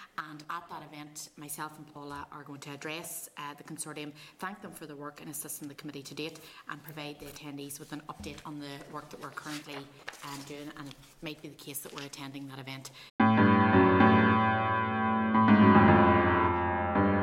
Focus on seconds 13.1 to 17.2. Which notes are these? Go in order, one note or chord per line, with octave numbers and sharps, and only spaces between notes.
A2
G2
F#2
A2
A2
G#2
F#2
F2
F2
G2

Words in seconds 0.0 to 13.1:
And at that event, myself and Paula are going to address uh, the consortium, thank them for their work in assisting the committee to date, and provide the attendees with an update on the work that we're currently um, doing. And it might be the case that we're attending that event